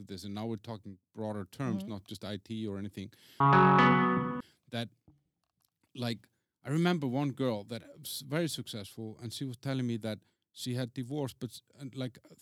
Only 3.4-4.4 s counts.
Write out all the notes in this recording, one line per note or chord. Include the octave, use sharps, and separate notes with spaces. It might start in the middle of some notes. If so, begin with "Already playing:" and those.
Already playing: C#3
F#3
B3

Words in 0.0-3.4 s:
this. And now we're talking broader terms, Mhm. not just IT or anything.